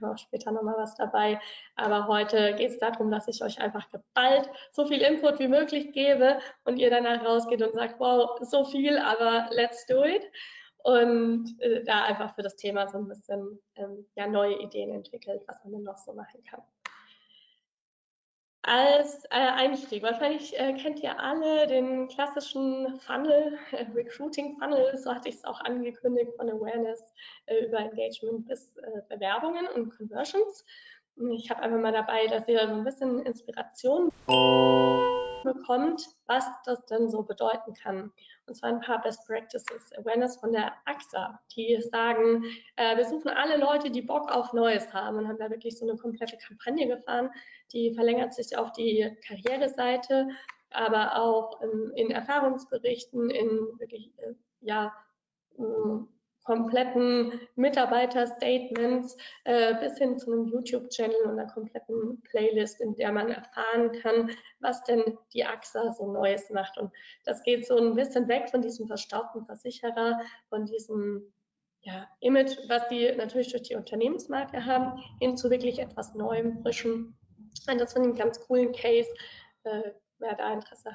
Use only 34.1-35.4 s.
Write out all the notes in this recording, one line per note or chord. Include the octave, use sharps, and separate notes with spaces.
C3 B4 A5 F7 G7